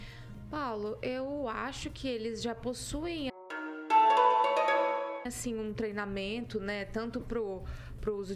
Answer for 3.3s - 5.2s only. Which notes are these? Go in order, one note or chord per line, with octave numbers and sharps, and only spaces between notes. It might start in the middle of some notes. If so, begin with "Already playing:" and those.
Already playing: F#3
D#3
A3 A4
C#5
B4
A3
C#5
D#5
E3 C#5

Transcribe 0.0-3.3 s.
Paulo, eu acho que eles já possuem